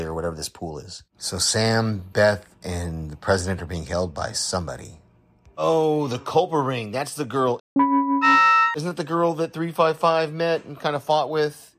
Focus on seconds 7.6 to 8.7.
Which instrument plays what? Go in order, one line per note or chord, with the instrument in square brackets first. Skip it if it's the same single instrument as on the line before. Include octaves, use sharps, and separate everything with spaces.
[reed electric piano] C#4 B5
[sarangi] A#5 [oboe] E6